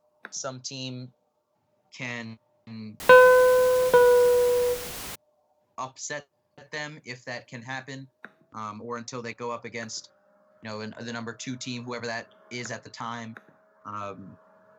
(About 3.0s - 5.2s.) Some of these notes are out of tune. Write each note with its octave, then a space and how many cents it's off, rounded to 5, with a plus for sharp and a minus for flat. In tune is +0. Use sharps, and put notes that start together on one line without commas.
B4 +40
B4 -15